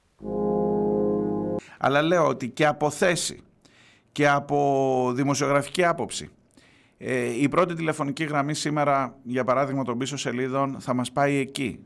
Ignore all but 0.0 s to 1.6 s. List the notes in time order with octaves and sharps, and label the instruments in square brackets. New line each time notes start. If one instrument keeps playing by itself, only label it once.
[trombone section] G#1 G#2 F3 G#3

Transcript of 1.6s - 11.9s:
Αλλά λέω ότι και από θέση και από δημοσιογραφική άποψη. Ε, η πρώτη τηλεφωνική γραμμή σήμερα, για παράδειγμα των πίσω σελίδων, θα μας πάει εκεί,